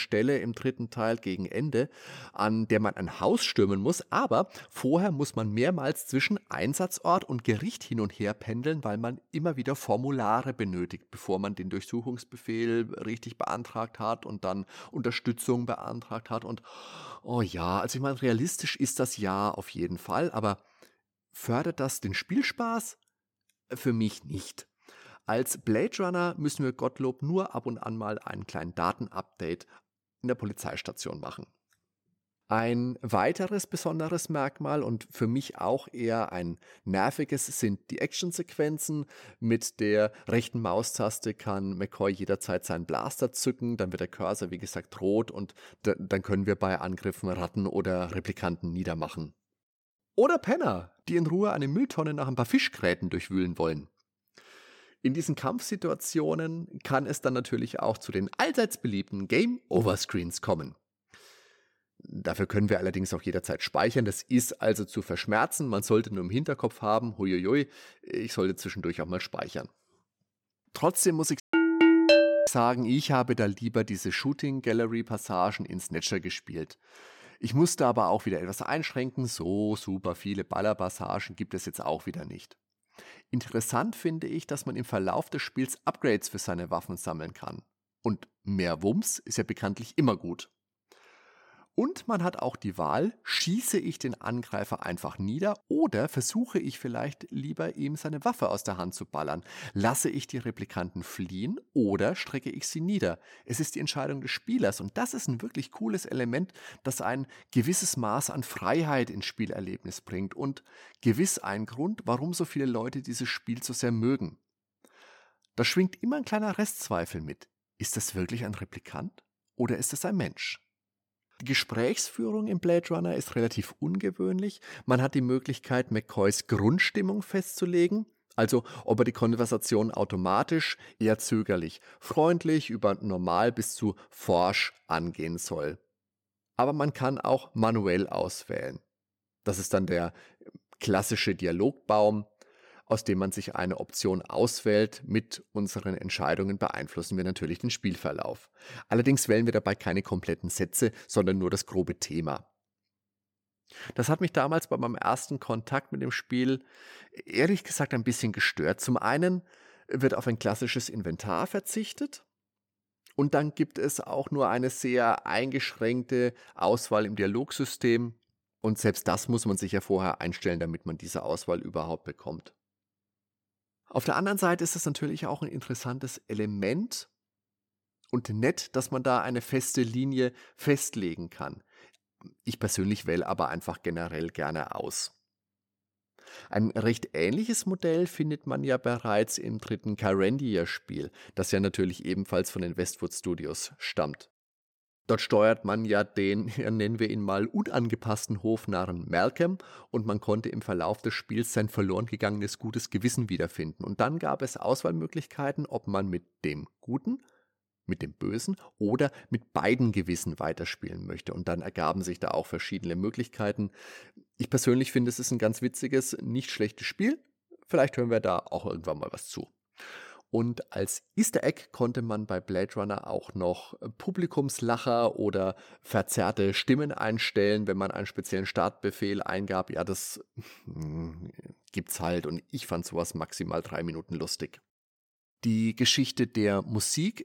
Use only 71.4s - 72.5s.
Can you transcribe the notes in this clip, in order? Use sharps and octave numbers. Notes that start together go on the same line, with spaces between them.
E4
E4
D5